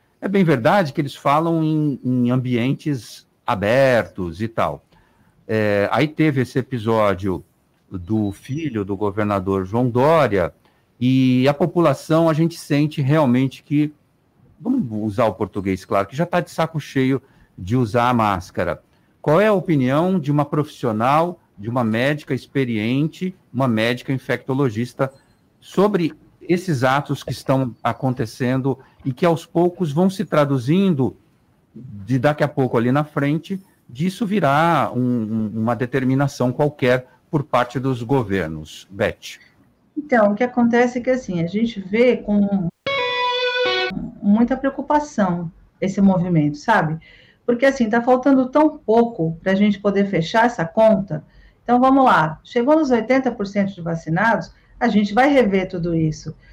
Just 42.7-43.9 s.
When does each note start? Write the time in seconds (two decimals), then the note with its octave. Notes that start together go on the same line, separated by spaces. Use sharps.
42.87 C#5
42.98 B4
43.66 F#4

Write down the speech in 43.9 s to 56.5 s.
muita preocupação esse movimento, sabe? Porque assim, está faltando tão pouco para a gente poder fechar essa conta. Então vamos lá, chegou nos 80% de vacinados, a gente vai rever tudo isso.